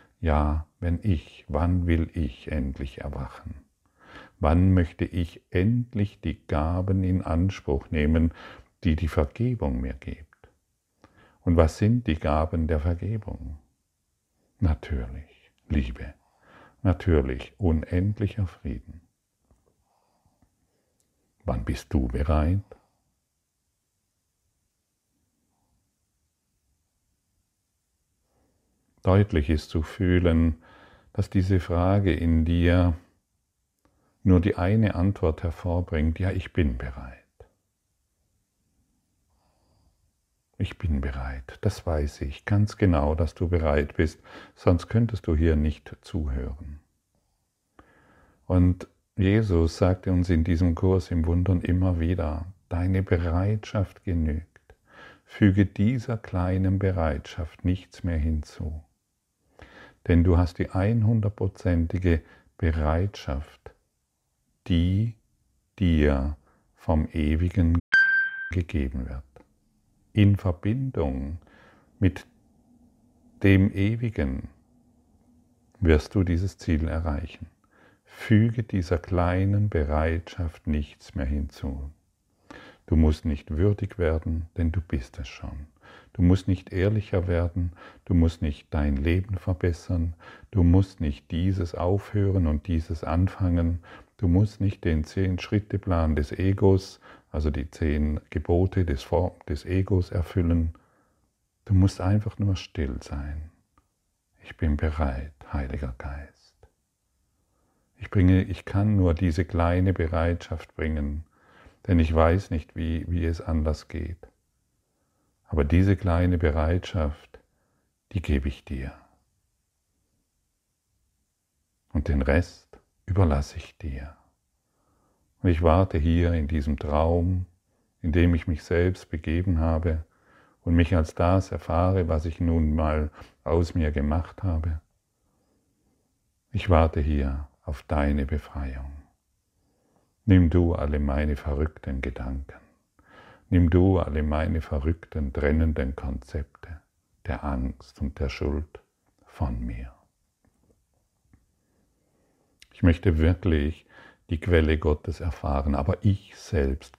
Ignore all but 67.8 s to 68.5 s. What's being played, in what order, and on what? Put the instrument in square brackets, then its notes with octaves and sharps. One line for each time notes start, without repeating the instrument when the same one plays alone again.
[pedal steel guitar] G6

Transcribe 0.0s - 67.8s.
ja, wenn ich, wann will ich endlich erwachen? Wann möchte ich endlich die Gaben in Anspruch nehmen, die die Vergebung mir gibt? Und was sind die Gaben der Vergebung? Natürlich Liebe, natürlich unendlicher Frieden. Wann bist du bereit? Deutlich ist zu fühlen, dass diese Frage in dir nur die eine Antwort hervorbringt, ja, ich bin bereit. Ich bin bereit, das weiß ich ganz genau, dass du bereit bist, sonst könntest du hier nicht zuhören. Und Jesus sagte uns in diesem Kurs im Wundern immer wieder, deine Bereitschaft genügt. Füge dieser kleinen Bereitschaft nichts mehr hinzu. Denn du hast die einhundertprozentige Bereitschaft, die dir vom Ewigen